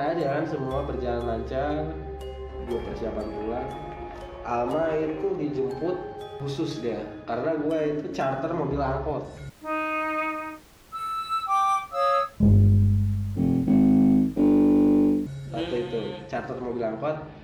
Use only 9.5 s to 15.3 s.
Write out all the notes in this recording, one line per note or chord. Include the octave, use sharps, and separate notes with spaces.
D#4
E6
G5 D6
C#5 F5 D#6 E6
G1 C2 G#3
F1
G#1
G1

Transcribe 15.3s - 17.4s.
Waktu Hmm. itu charter mobil angkot.